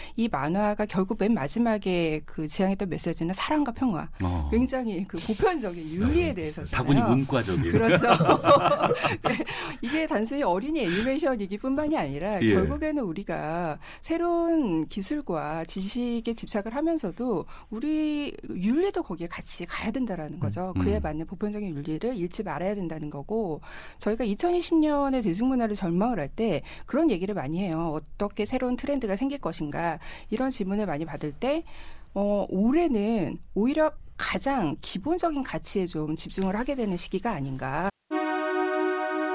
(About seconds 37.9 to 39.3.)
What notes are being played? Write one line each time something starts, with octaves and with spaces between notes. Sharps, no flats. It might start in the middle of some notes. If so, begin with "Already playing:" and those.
D#4 F#4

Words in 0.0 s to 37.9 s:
이 만화가 결국 맨 마지막에 그 지향했던 메시지는 사랑과 평화 어. 굉장히 그 보편적인 윤리에 네. 대해서 다분히 문과적인 그렇죠 이게 단순히 어린이 애니메이션이기 뿐만이 아니라 예. 결국에는 우리가 새로운 기술과 지식 거기에 집착을 하면서도 우리 윤리도 거기에 같이 가야 된다라는 거죠. 음. 그에 음. 맞는 보편적인 윤리를 잃지 말아야 된다는 거고 저희가 2020년에 대중문화를 전망을 할 때 그런 얘기를 많이 해요. 어떻게 새로운 트렌드가 생길 것인가 이런 질문을 많이 받을 때 어, 올해는 오히려 가장 기본적인 가치에 좀 집중을 하게 되는 시기가 아닌가.